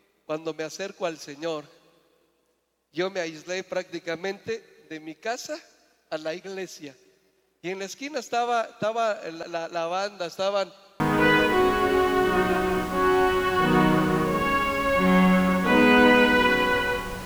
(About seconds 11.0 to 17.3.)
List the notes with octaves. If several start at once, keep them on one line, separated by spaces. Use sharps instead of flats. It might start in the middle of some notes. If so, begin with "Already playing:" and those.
Already playing: D#3 G#3 B3
B4
G#3 C#4 F#4
F#3 B3 D#4
F#3 C#4 F#4
D#3 F#3 B3
G#3 C#4 C#5
F#3 C#4
G#3 B3 D#4 B4
F#3 C#4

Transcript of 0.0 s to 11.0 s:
cuando me acerco al Señor, yo me aislé prácticamente de mi casa a la iglesia. Y en la esquina estaba, estaba la, banda, estaban